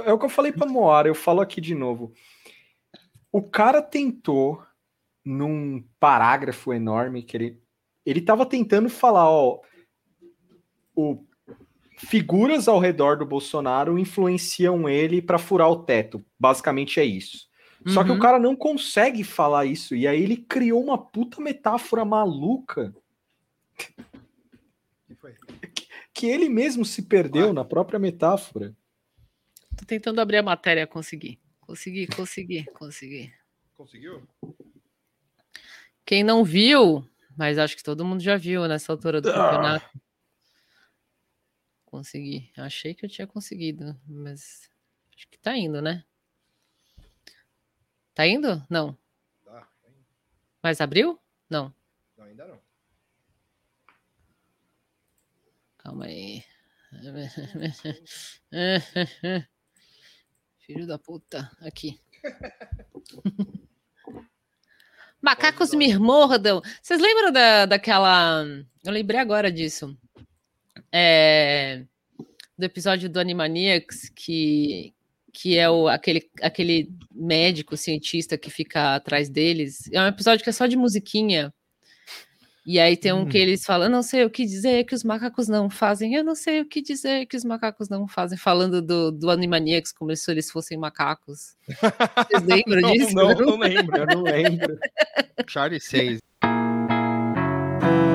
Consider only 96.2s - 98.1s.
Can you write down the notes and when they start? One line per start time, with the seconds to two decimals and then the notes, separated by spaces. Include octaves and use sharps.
96.43 A#2 A#3 E4 G#4
96.88 A#2 A#3 E4 G#4
97.35 F#2 C#3 F#3 E4
97.81 F#2 C#3 E3 F#3 E4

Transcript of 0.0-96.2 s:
é o que eu falei pra Moara, eu falo aqui de novo. O cara tentou, num parágrafo enorme, que ele, ele tava tentando falar, ó, o, figuras ao redor do Bolsonaro influenciam ele para furar o teto. Basicamente é isso. Só que o Uhum. cara não consegue falar isso, e aí ele criou uma puta metáfora maluca. Que ele mesmo se perdeu na própria metáfora. Tô tentando abrir a matéria, consegui. Consegui, consegui, consegui. Conseguiu? Quem não viu, mas acho que todo mundo já viu nessa altura do Ah. campeonato. Consegui. Achei que eu tinha conseguido, mas acho que tá indo, né? Tá indo? Não. Tá, Mas abriu? Não. Não, ainda não. Calma aí. Filho da puta. Aqui. Macacos me mordam. Vocês lembram da, daquela. Eu lembrei agora disso. É, do episódio do Animaniacs, que, que é o, aquele, aquele médico cientista que fica atrás deles. É um episódio que é só de musiquinha. E aí tem um que eles falam, eu não sei o que dizer que os macacos não fazem, eu não sei o que dizer que os macacos não fazem, falando do, do Animaniacs como se eles fossem macacos. Vocês lembram Não, disso? não, não lembro. Eu não lembro. Charlie 6,